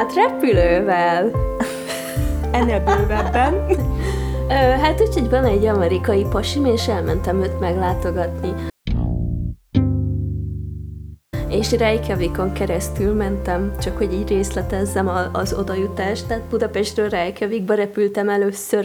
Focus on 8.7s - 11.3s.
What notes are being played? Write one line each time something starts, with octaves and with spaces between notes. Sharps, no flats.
E1 A#1
D2 G2 C4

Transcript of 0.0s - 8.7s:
Hát repülővel. Ennél bővebben. Hát úgyhogy van egy amerikai pasim, és elmentem őt meglátogatni,